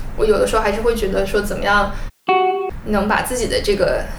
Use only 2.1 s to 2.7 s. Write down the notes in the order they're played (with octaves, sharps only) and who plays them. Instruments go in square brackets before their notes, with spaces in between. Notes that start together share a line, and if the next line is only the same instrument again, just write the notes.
[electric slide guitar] F#4 [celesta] G4